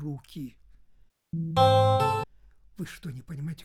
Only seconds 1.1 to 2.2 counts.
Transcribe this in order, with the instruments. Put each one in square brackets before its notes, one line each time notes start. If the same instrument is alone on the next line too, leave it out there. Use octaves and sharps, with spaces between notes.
[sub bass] E3
[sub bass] G#2 [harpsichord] C4
[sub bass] C3 [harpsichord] A4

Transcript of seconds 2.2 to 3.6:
Вы что, не понимаете,